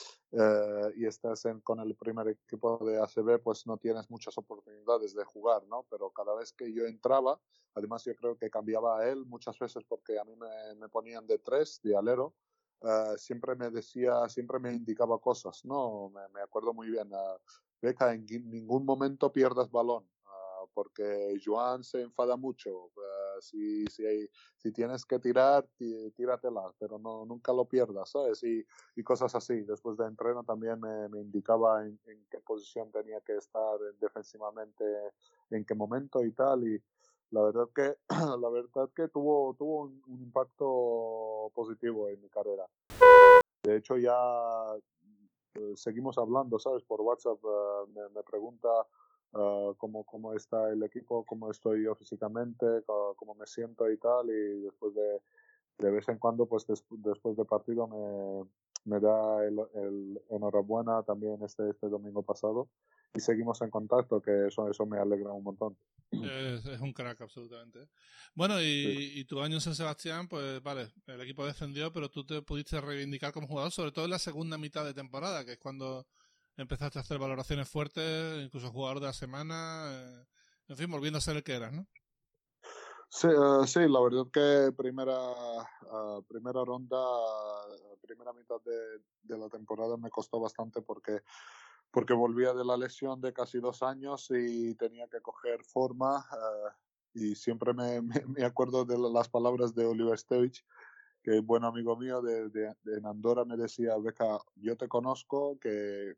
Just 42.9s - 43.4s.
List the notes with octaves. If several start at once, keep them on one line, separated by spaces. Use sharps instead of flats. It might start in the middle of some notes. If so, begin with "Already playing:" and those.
B4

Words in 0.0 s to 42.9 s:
uh, y estás en, con el primer equipo de ACB, pues no tienes muchas oportunidades de jugar, ¿no? Pero cada vez que yo entraba, además yo creo que cambiaba a él muchas veces porque a mí me, me ponían de tres, de alero, uh, siempre me decía, siempre me indicaba cosas, ¿no? Me, me acuerdo muy bien, Beca, en ningún momento pierdas balón porque Joan se enfada mucho. si, si, tienes que tirar, tíratela, pero no, nunca lo pierdas, ¿sabes? Y, cosas así. Después de entreno también me, indicaba en, qué posición tenía que estar defensivamente, en qué momento y tal. Y la verdad que, la verdad que tuvo, tuvo un, impacto positivo en mi carrera.